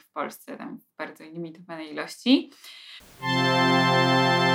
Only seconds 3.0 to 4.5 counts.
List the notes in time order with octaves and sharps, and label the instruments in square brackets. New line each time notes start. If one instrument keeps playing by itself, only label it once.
[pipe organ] C3 F3 C4 A5 C6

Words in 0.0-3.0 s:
w Polsce, tam w bardzo limitowanej ilości.